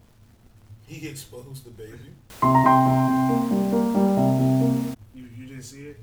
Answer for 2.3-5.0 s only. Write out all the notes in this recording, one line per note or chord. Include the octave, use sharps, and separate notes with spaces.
C3 C6
A#5
C3 G5 C6
C3
C3
A#3
G3
A#3
G3
C3
C3
A#3